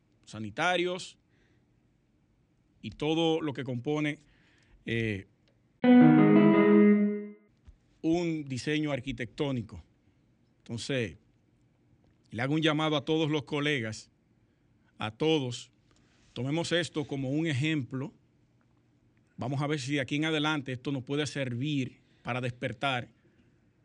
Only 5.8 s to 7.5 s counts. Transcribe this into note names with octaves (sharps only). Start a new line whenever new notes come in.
B3
D#3
G#3
E4
G#3